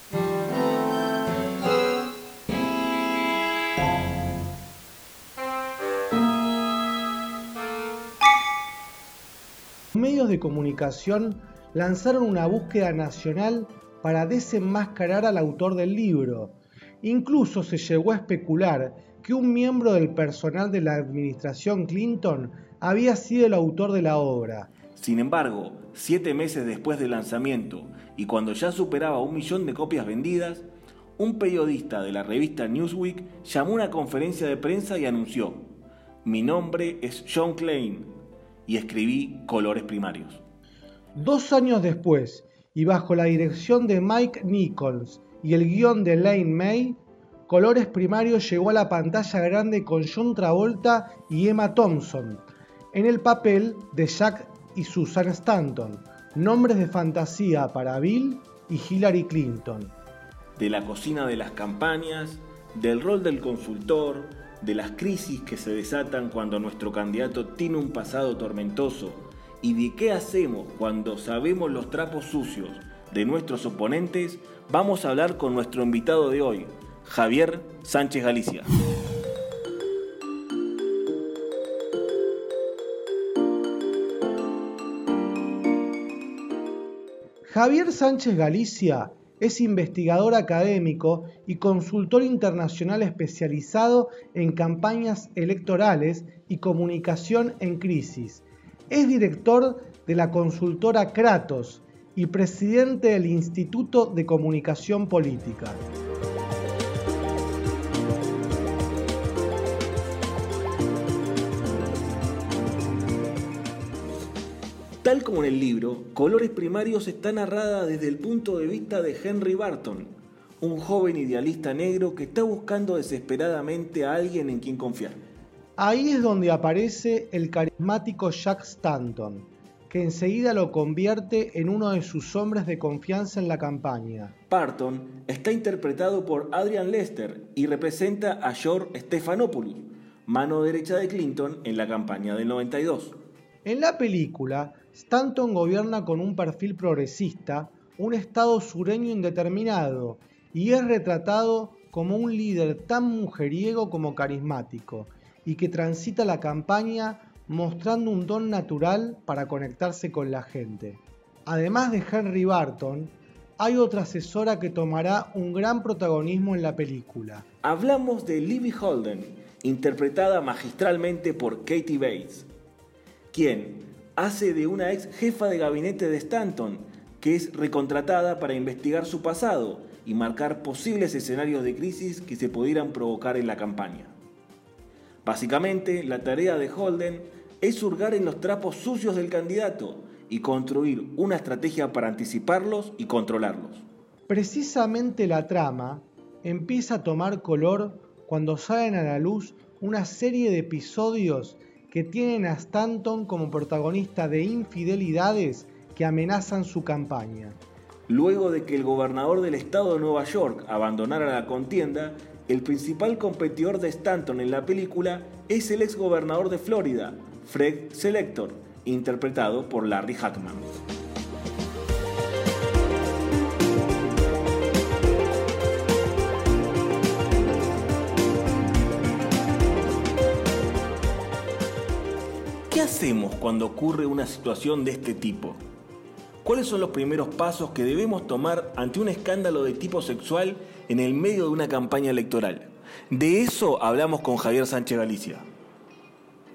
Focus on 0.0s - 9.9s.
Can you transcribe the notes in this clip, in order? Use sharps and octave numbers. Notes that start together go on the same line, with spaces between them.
D#3 F3 G3
A3 B3 C4 A#5
E4 G6
F#3 B3 C4 C#5
B3 C#4 G#4 C5 G5 E6 F6
G3 A#3 C4 E4 G#4
F#1 F2 F3 F5 A5
C4
G2
A#3 G#4 A#4 E5
A3 A#3
G#5 D6 B6 C#7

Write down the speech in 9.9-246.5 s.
medios de comunicación lanzaron una búsqueda nacional para desenmascarar al autor del libro. Incluso se llegó a especular que un miembro del personal de la administración Clinton había sido el autor de la obra. Sin embargo, siete meses después del lanzamiento y cuando ya superaba un millón de copias vendidas, un periodista de la revista Newsweek llamó a una conferencia de prensa y anunció, mi nombre es John Klein y escribí Colores Primarios. Dos años después, y bajo la dirección de Mike Nichols y el guion de Lane May, Colores Primarios llegó a la pantalla grande con John Travolta y Emma Thompson, en el papel de Jack y Susan Stanton, nombres de fantasía para Bill y Hillary Clinton. De la cocina de las campañas, del rol del consultor, de las crisis que se desatan cuando nuestro candidato tiene un pasado tormentoso y de qué hacemos cuando sabemos los trapos sucios de nuestros oponentes, vamos a hablar con nuestro invitado de hoy, Javier Sánchez Galicia. Javier Sánchez Galicia Es investigador académico y consultor internacional especializado en campañas electorales y comunicación en crisis. Es director de la consultora Kratos y presidente del Instituto de Comunicación Política. Tal como en el libro, Colores Primarios está narrada desde el punto de vista de Henry Barton, un joven idealista negro que está buscando desesperadamente a alguien en quien confiar. Ahí es donde aparece el carismático Jack Stanton, que enseguida lo convierte en uno de sus hombres de confianza en la campaña. Barton está interpretado por Adrian Lester y representa a George Stephanopoulos, mano derecha de Clinton en la campaña del 92. En la película, Stanton gobierna con un perfil progresista, un estado sureño indeterminado, y es retratado como un líder tan mujeriego como carismático, y que transita la campaña mostrando un don natural para conectarse con la gente. Además de Henry Barton, hay otra asesora que tomará un gran protagonismo en la película. Hablamos de Libby Holden, interpretada magistralmente por Katie Bates quien hace de una ex jefa de gabinete de Stanton, que es recontratada para investigar su pasado y marcar posibles escenarios de crisis que se pudieran provocar en la campaña. Básicamente, la tarea de Holden es hurgar en los trapos sucios del candidato y construir una estrategia para anticiparlos y controlarlos. Precisamente la trama empieza a tomar color cuando salen a la luz una serie de episodios que tienen a Stanton como protagonista de infidelidades que amenazan su campaña. Luego de que el gobernador del estado de Nueva York abandonara la contienda, el principal competidor de Stanton en la película es el ex gobernador de Florida, Fred Selector, interpretado por Larry Hackman. Hacemos cuando ocurre una situación de este tipo? ¿Cuáles son los primeros pasos que debemos tomar ante un escándalo de tipo sexual en el medio de una campaña electoral? De eso hablamos con Javier Sánchez Galicia.